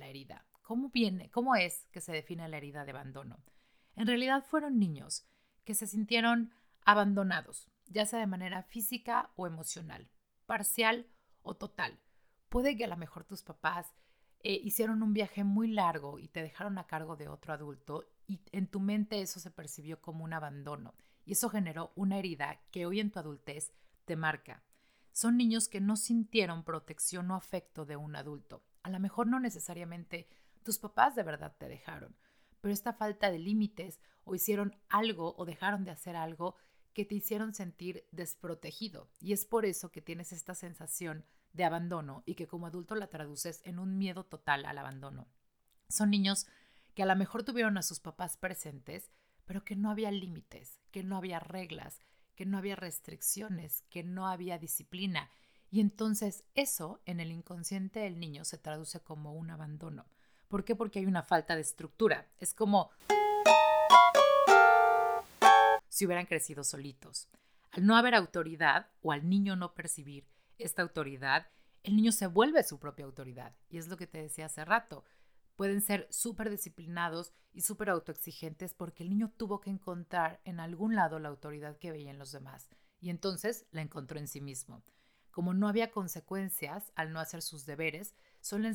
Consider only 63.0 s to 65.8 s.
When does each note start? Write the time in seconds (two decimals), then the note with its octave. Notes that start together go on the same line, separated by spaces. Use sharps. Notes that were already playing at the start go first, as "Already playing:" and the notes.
63.10 G#4
63.46 D#5 A5 A#5
63.90 F5 B5 C#6
64.15 C#5 D5 C#6
64.47 G4 A4 A#4 F5
65.42 A4 C#5 G5 G#5